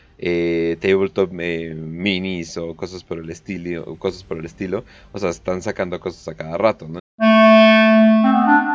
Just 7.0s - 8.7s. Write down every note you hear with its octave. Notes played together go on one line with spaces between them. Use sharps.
A3
C4
B3
D4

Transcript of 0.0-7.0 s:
eh, tabletop eh, minis o cosas por el estilo, o cosas por el estilo, o sea, están sacando cosas a cada rato, ¿no?